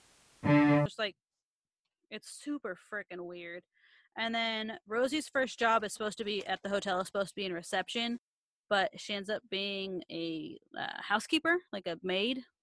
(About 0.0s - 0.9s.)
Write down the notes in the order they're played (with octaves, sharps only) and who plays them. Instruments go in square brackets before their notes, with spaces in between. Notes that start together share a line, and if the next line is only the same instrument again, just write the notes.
[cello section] D3